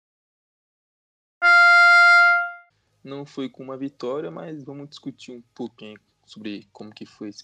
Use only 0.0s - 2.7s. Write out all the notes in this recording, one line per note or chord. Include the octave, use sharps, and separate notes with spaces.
F5